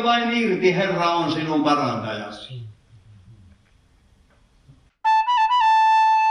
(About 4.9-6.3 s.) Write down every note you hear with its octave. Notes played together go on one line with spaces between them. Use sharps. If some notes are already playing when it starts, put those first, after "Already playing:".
A5
B5
A5
B5
A5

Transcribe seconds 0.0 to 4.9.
vain irti, Herra on sinun parantajasi.